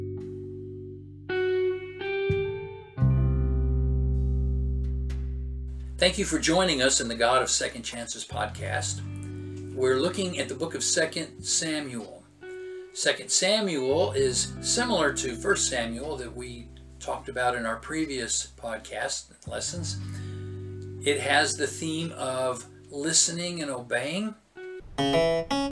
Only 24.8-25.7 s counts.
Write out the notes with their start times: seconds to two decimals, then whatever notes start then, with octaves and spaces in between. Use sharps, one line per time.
24.99 C#3
25.13 E3
25.51 C#4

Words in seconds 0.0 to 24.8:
Thank you for joining us in the God of Second Chances podcast. We're looking at the book of 2 Samuel. Second Samuel is similar to First Samuel that we talked about in our previous podcast lessons. It has the theme of listening and obeying.